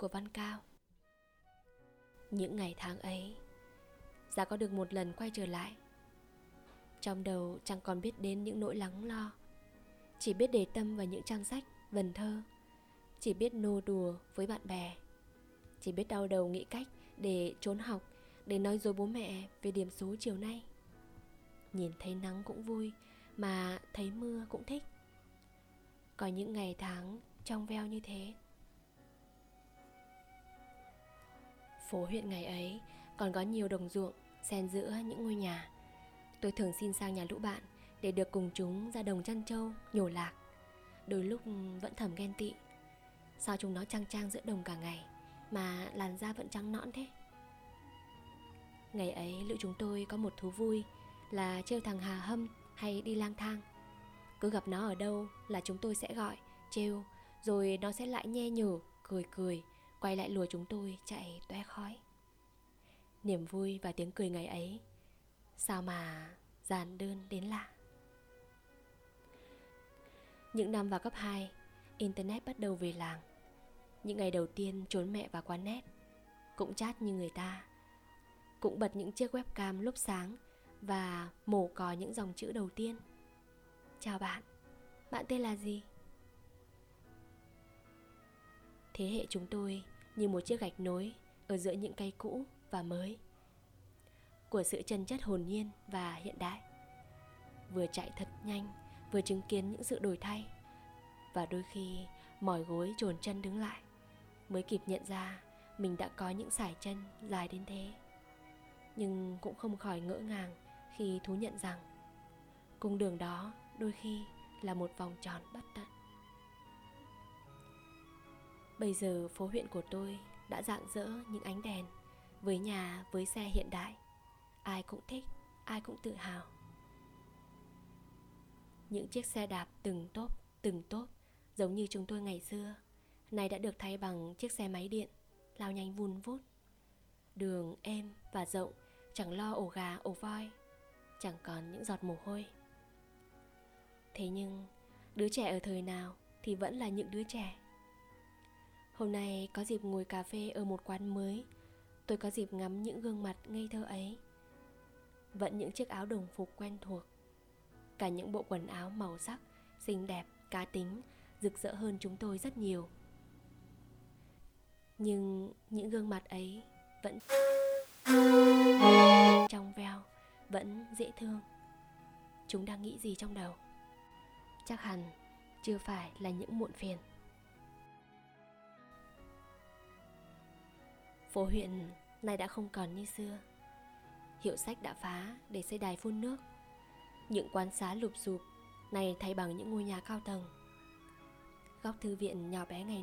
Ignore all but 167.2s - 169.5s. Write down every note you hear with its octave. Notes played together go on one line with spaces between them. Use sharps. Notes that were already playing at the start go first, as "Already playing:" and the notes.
C#5
C4 B4
G#3 G#4 A#4 D5 G#5 C#6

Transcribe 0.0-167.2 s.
của Văn Cao. Những ngày tháng ấy Giá có được một lần quay trở lại. Trong đầu chẳng còn biết đến những nỗi lắng lo Chỉ biết để tâm vào những trang sách, vần thơ chỉ biết nô đùa với bạn bè chỉ biết đau đầu nghĩ cách để trốn học, để nói dối bố mẹ về điểm số chiều nay. Nhìn thấy nắng cũng vui, mà thấy mưa cũng thích. Có những ngày tháng trong veo như thế. Phố huyện ngày ấy còn có nhiều đồng ruộng xen giữa những ngôi nhà. Tôi thường xin sang nhà lũ bạn để được cùng chúng ra đồng chăn trâu, nhổ lạc. Đôi lúc vẫn thầm ghen tị. Sao chúng nó trang trang giữa đồng cả ngày? Mà làn da vẫn trắng nõn thế. Ngày ấy, lũ chúng tôi có một thú vui Là trêu thằng Hà Hâm hay đi lang thang. Cứ gặp nó ở đâu là chúng tôi sẽ gọi, Trêu, Rồi nó sẽ lại nhe nhở, Cười cười, Quay lại lùa chúng tôi chạy toe khói. Niềm vui và tiếng cười ngày ấy, Sao mà giản đơn đến lạ. Những năm vào cấp 2 Internet bắt đầu về làng những ngày đầu tiên trốn mẹ vào quán net, Cũng chát như người ta. Cũng bật những chiếc webcam lúc sáng Và mổ cò những dòng chữ đầu tiên. Chào bạn Bạn tên là gì? Thế hệ chúng tôi như một chiếc gạch nối Ở giữa những cây cũ và mới Của sự chân chất hồn nhiên và hiện đại. Vừa chạy thật nhanh, Vừa chứng kiến những sự đổi thay Và đôi khi mỏi gối trồn chân đứng lại mới kịp nhận ra mình đã có những sải chân dài đến thế Nhưng cũng không khỏi ngỡ ngàng khi thú nhận rằng cung đường đó đôi khi là một vòng tròn bất tận. Bây giờ phố huyện của tôi đã rạng rỡ những ánh đèn với nhà với xe hiện đại. Ai cũng thích, ai cũng tự hào. Những chiếc xe đạp từng tốp, từng tốp giống như chúng tôi ngày xưa, nay đã được thay bằng chiếc xe máy điện, lao nhanh vun vút. Đường êm và rộng, chẳng lo ổ gà ổ voi, chẳng còn những giọt mồ hôi. Thế nhưng, đứa trẻ ở thời nào thì vẫn là những đứa trẻ. Hôm nay có dịp ngồi cà phê ở một quán mới, tôi có dịp ngắm những gương mặt ngây thơ ấy. Vẫn những chiếc áo đồng phục quen thuộc, cả những bộ quần áo màu sắc, xinh đẹp, cá tính, rực rỡ hơn chúng tôi rất nhiều. Nhưng những gương mặt ấy vẫn